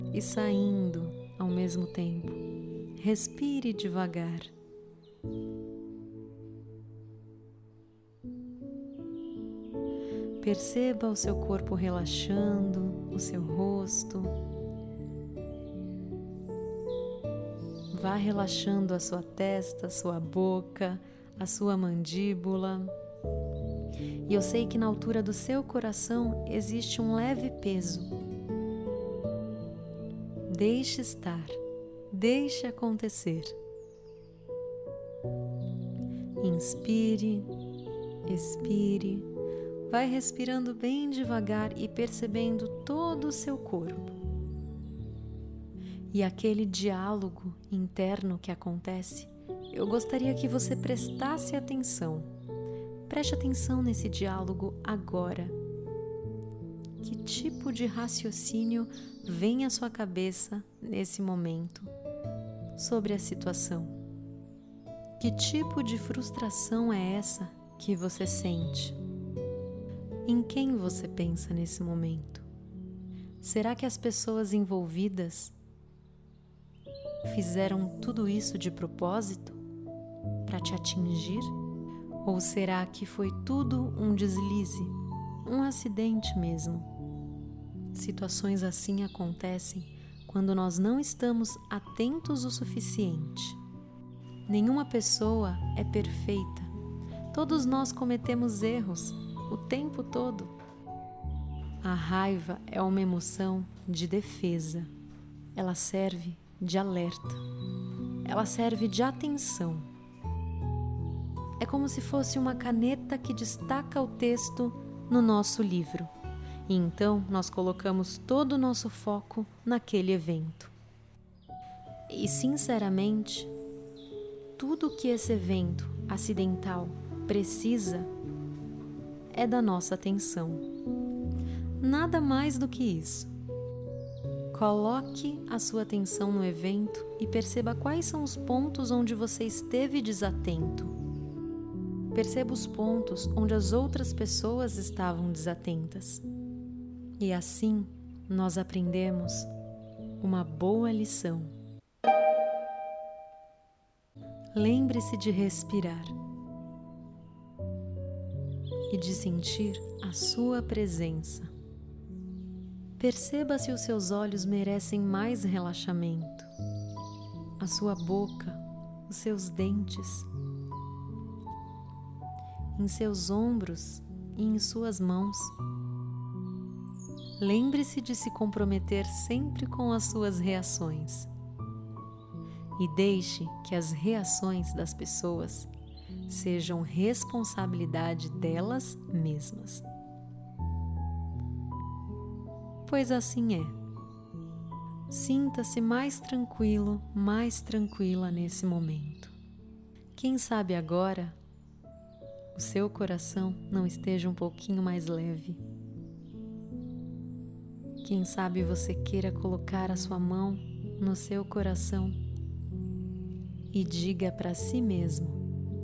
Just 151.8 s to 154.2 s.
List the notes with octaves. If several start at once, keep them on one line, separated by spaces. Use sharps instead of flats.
D#5 G5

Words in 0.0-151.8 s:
e saindo ao mesmo tempo. Respire devagar. Perceba o seu corpo relaxando, o seu rosto, Vá relaxando a sua testa, a sua boca, a sua mandíbula. E eu sei que na altura do seu coração existe um leve peso. Deixe estar, deixe acontecer. Inspire, expire, vai respirando bem devagar e percebendo todo o seu corpo e aquele diálogo interno que acontece, eu gostaria que você prestasse atenção. Preste atenção nesse diálogo agora. Que tipo de raciocínio vem à sua cabeça nesse momento sobre a situação? Que tipo de frustração é essa que você sente? Em quem você pensa nesse momento? Será que as pessoas envolvidas fizeram tudo isso de propósito? Para te atingir? Ou será que foi tudo um deslize, um acidente mesmo? Situações assim acontecem quando nós não estamos atentos o suficiente. Nenhuma pessoa é perfeita. Todos nós cometemos erros o tempo todo. A raiva é uma emoção de defesa. Ela serve de alerta. Ela serve de atenção. É como se fosse uma caneta que destaca o texto no nosso livro. E então nós colocamos todo o nosso foco naquele evento. E sinceramente, tudo que esse evento acidental precisa é da nossa atenção. Nada mais do que isso. Coloque a sua atenção no evento e perceba quais são os pontos onde você esteve desatento. Perceba os pontos onde as outras pessoas estavam desatentas. E assim nós aprendemos uma boa lição.